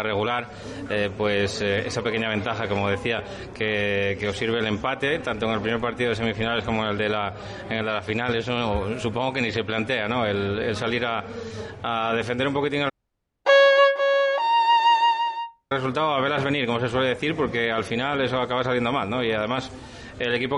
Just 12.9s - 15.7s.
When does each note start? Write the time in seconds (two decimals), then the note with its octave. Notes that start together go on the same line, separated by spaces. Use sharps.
13.47 C#5
13.97 C#5
14.41 A#5